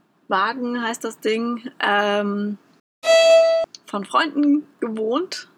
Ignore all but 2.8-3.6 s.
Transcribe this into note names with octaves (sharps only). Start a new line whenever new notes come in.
E5